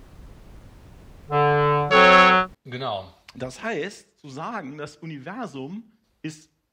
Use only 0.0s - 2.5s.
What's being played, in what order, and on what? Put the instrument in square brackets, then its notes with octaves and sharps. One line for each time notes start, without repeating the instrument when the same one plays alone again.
[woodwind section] D3
[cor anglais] F#3 [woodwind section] C4 A4 [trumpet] C#5